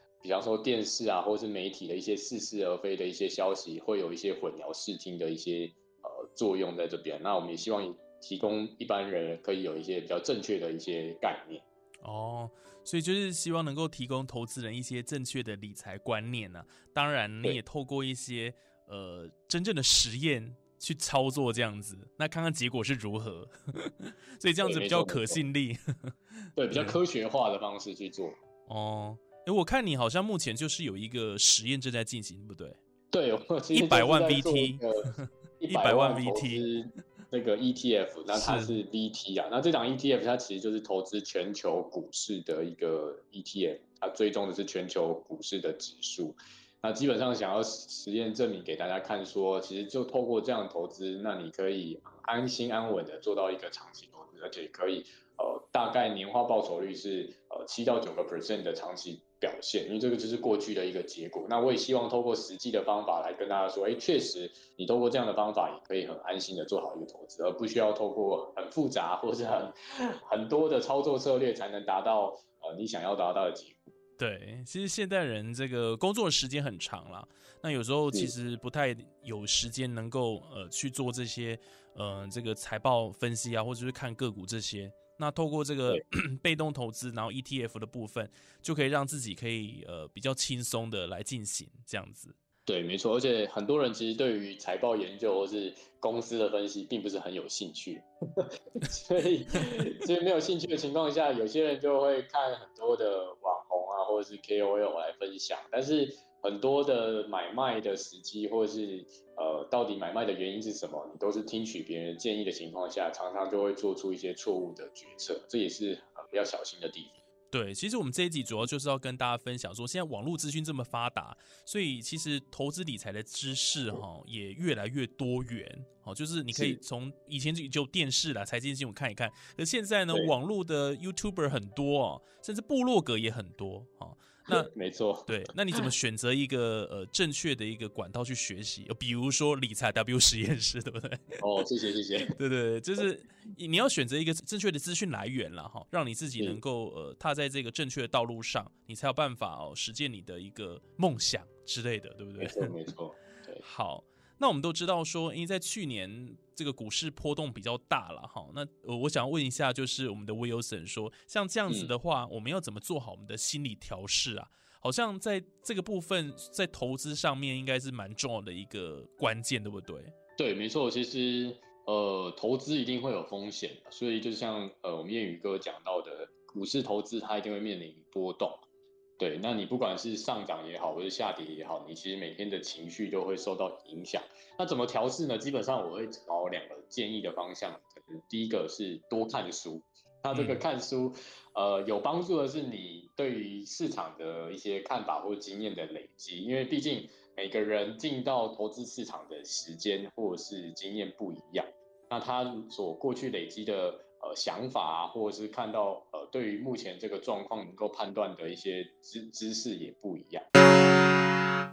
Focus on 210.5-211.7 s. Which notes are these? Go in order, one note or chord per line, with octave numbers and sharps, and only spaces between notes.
C#3 F#3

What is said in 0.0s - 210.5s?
比方说电视啊，或是媒体的一些似是而非的一些消息，会有一些混淆视听的一些呃作用在这边。那我们也希望提供一般人可以有一些比较正确的一些概念。哦，所以就是希望能够提供投资人一些正确的理财观念呢。当然，你也透过一些呃真正的实验。去操作这样子，那看看结果是如何，所以这样子比较可信力。对，比较科学化的方式去做。哦，哎，我看你好像目前就是有一个实验正在进行，不对？对，一百万 VT，一百万 VT 那个 ETF，那它是 VT 啊，那这档 ETF 它其实就是投资全球股市的一个 ETF，它追踪的是全球股市的指数。那基本上想要实验证明给大家看，说其实就透过这样投资，那你可以安心安稳的做到一个长期投资，而且可以 呃大概年化报酬率是呃七到九个 percent 的长期表现，因为这个就是过去的一个结果。那我也希望透过实际的方法来跟大家说，哎，确实你透过这样的方法也可以很安心的做好一个投资，而不需要透过很复杂或者很很多的操作策略才能达到呃你想要达到的结果。对，其实现代人这个工作时间很长了，那有时候其实不太有时间能够呃去做这些呃这个财报分析啊，或者是看个股这些。那透过这个 被动投资，然后 ETF 的部分，就可以让自己可以呃比较轻松的来进行这样子。对，没错，而且很多人其实对于财报研究或是公司的分析，并不是很有兴趣，所以 所以没有兴趣的情况下，有些人就会看很多的网红啊，或者是 KOL 来分享，但是 很多的买卖的时机，或者是呃，到底买卖的原因是什么，你都是听取别人建议的情况下，常常就会做出一些错误的决策，这也是比较小心的地方。对，其实我们这一集主要就是要跟大家分享说，现在网络资讯这么发达，所以其实投资理财的知识哈也越来越多元。好，就是你可以从以前就就电视啦、财经新闻看一看，可现在呢，网络的 YouTuber 很多哦，甚至部落格也很多哦。那 没错，对，那你怎么选择一个呃正确的一个管道去学习？比如说理财 W 实验室，对不对？哦，谢谢谢谢。对对，就是你要选择一个正确的资讯来源了哈，让你自己能够呃踏在这个正确的道路上，你才有办法哦实践你的一个梦想之类的，对不对？没错没错。对， 好。那我们都知道说，因为在去年这个股市波动比较大了哈。那，我想要问一下，就是我们的 Wilson 说，像这样子的话，我们要怎么做好我们的心理调试啊？好像在这个部分，在投资上面应该是蛮重要的一个关键，对不对？对，没错。其实呃，投资一定会有风险，所以就像呃，我们谚语哥讲到的，股市投资它一定会面临波动。对，那你不管是上涨也好，或是下跌也好，你其实每天的情绪都会受到影响。那怎么调试呢？基本上我会朝两个建议的方向。可能第一个是多看书，那这个看书，呃，有帮助的是你对于市场的一些看法或经验的累积，因为毕竟每个人进到投资市场的时间或是经验不一样，那他所过去累积的。呃，想法啊，或者是看到呃，对于目前这个状况能够判断的一些知知识也不一样。